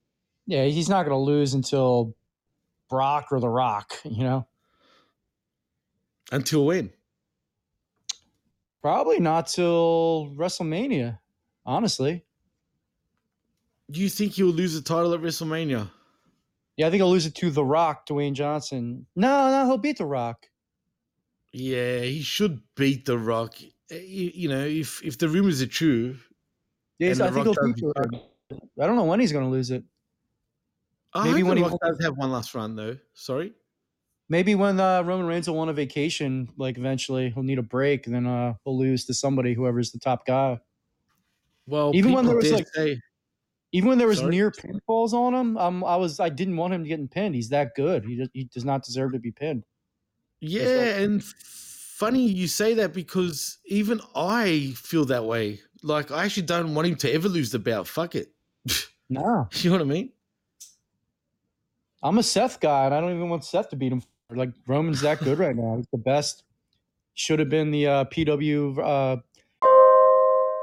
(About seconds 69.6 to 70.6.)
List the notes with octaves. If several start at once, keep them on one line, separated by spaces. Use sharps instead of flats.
C5 D#5 C6